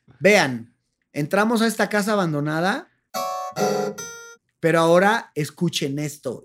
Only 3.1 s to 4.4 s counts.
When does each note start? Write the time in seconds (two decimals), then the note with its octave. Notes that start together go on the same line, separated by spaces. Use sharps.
3.14 C#5 D5 E5 F#5
3.56 D3 D#3 F3 G3 G#3 B3
3.98 A#4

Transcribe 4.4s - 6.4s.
pero ahora escuchen esto.